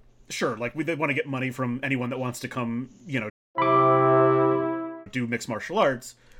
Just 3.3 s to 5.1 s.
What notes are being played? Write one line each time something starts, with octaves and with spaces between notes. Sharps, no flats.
C3 E4 C5 B5 D6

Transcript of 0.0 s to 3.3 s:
sure, like we want to get money from anyone that wants to come, you know,